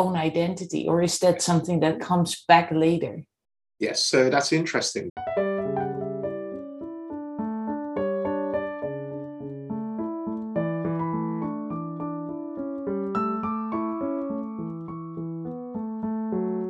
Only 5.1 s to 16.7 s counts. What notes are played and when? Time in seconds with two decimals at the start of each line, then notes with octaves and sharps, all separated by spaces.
5.17 F#5
5.27 E5
5.37 G3 D5
5.58 E5
5.65 C#3
5.76 G5
5.80 F#5
5.94 G3
6.01 E5
6.23 E4 D5
6.52 C#4
6.81 E4
7.10 D4
7.39 A3
7.67 D4
7.96 G3 C#5
8.25 D4 C#5
8.53 D4 D5
8.82 C#3 D5
9.11 D4
9.40 C#3
9.70 A3
9.99 E4
10.27 A3
10.56 E3 D5
10.85 E3
10.99 B5
11.13 A3
11.42 D4 C#6
11.70 E3 D6
12.00 D4 D6
12.29 E4
12.57 C#4
12.87 G3
13.15 A3 E6
13.43 A3 D6
13.72 E4 C#6
14.01 C#4
14.30 A3
14.59 E3
14.88 E3 C#6
15.17 E3
15.45 B3
15.75 A3
16.03 A3
16.32 F#3